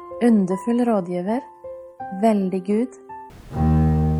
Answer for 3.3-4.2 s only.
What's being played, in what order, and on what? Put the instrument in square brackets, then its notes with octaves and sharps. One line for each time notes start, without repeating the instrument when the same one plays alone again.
[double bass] D#2 D#3